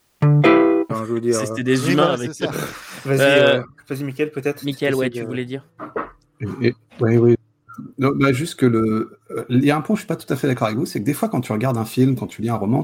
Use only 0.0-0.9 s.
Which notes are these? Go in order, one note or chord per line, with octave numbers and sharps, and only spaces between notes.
D3
E4 G4 B4 F5